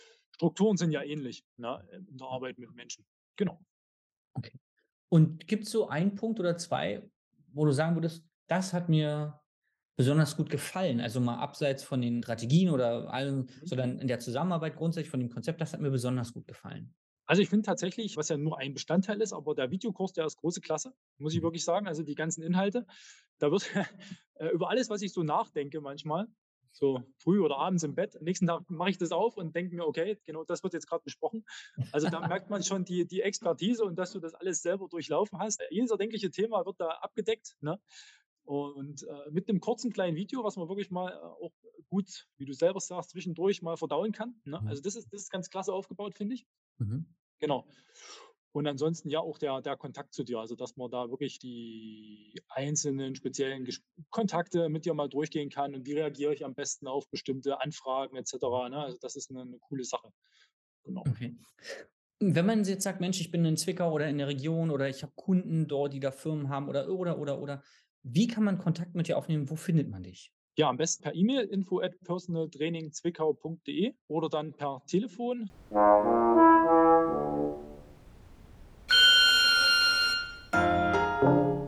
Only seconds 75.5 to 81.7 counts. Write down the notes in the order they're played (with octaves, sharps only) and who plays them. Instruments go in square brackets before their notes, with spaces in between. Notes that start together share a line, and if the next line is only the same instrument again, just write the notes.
[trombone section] G#2
A#2
E4
E3
D2
[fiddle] F6 [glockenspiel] F#6 G7
[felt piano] F2 G#2 [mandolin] F5
[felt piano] G#4 A#5
[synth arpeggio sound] C#3 F3 D4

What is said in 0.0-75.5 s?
Strukturen sind ja ähnlich ne? in der Arbeit mit Menschen. Genau. Okay. Und gibt es so einen Punkt oder zwei, wo du sagen würdest, das hat mir besonders gut gefallen? Also mal abseits von den Strategien oder allem, mhm. sondern in der Zusammenarbeit grundsätzlich von dem Konzept, das hat mir besonders gut gefallen. Also ich finde tatsächlich, was ja nur ein Bestandteil ist, aber der Videokurs, der ist große Klasse, muss ich mhm. wirklich sagen. Also die ganzen Inhalte, da wird äh, über alles, was ich so nachdenke manchmal, so früh oder abends im Bett. Am nächsten Tag mache ich das auf und denke mir, okay, genau das wird jetzt gerade besprochen. Also da merkt man schon die, die Expertise und dass du das alles selber durchlaufen hast. Jedes erdenkliche Thema wird da abgedeckt. Ne? Und äh, mit einem kurzen kleinen Video, was man wirklich mal äh, auch gut, wie du selber sagst, zwischendurch mal verdauen kann. Ne? Mhm. Also das ist, das ist ganz klasse aufgebaut, finde ich. Mhm. Genau. Und ansonsten ja auch der, der Kontakt zu dir, also dass man da wirklich die einzelnen speziellen Ges Kontakte mit dir mal durchgehen kann und wie reagiere ich am besten auf bestimmte Anfragen etc. Ne? Also das ist eine, eine coole Sache. Genau. Okay. Wenn man jetzt sagt, Mensch, ich bin in Zwickau oder in der Region oder ich habe Kunden dort, die da Firmen haben oder oder oder oder, wie kann man Kontakt mit dir aufnehmen? Wo findet man dich? Ja, am besten per E-Mail info at personaltrainingzwickau.de oder dann per Telefon.